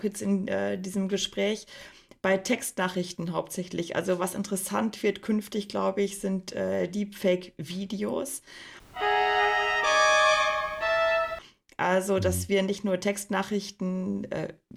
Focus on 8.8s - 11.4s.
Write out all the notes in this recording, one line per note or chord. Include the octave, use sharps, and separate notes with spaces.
G#4 D#5 E5 F#5 A#5
D5 D#5 G#5 C#6 D6
A#4 E5 A5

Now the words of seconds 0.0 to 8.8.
jetzt in äh, diesem Gespräch bei Textnachrichten hauptsächlich. Also was interessant wird künftig, glaube ich, sind äh, Deepfake-Videos.